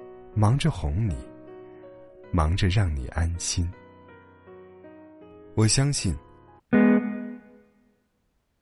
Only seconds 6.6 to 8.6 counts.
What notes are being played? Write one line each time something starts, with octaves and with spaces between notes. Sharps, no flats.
G#3 B3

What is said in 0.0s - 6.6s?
忙着哄你，忙着让你安心。我相信，